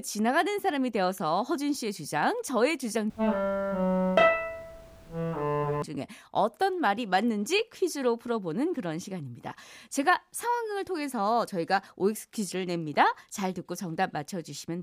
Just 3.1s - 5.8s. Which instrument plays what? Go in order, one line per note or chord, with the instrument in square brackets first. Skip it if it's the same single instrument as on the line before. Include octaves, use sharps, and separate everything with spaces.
[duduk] A3
G3
F#3
[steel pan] E5
[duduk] E3
D3
D3